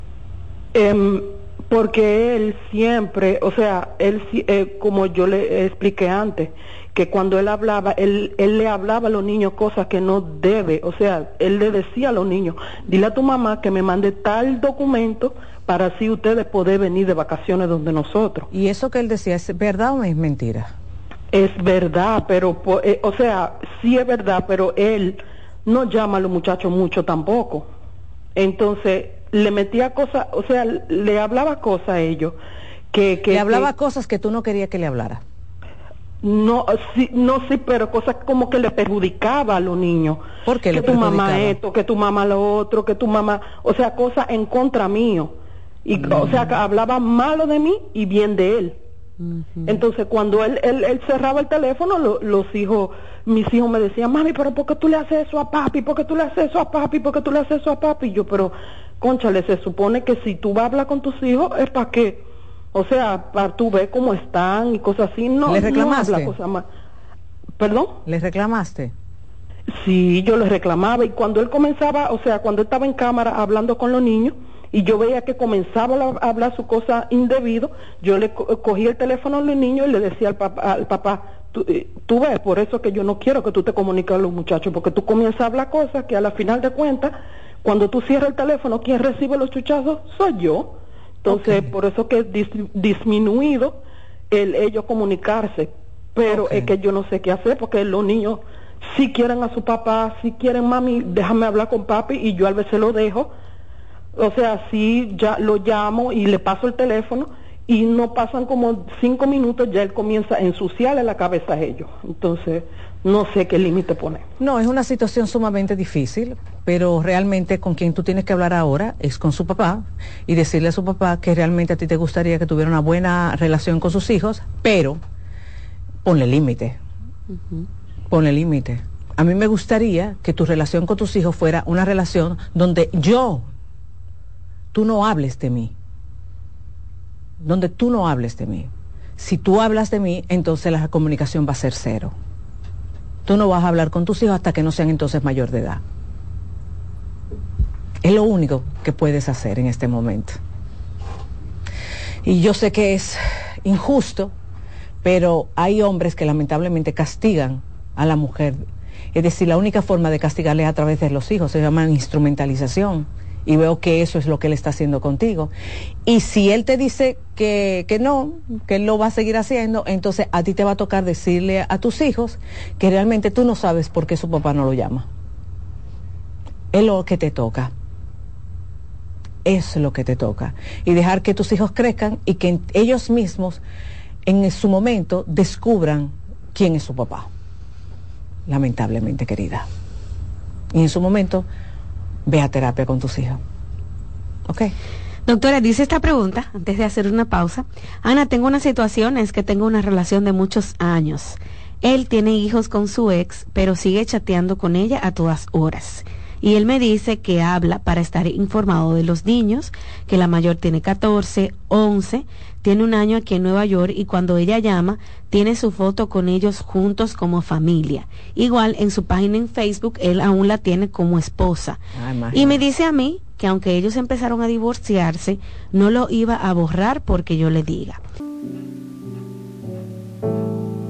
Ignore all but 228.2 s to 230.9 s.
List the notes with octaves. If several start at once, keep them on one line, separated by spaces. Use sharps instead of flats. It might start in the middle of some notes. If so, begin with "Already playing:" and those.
Already playing: D4
C3 F#3
B2 G3
A2 F#3
A2 E3 G3 A3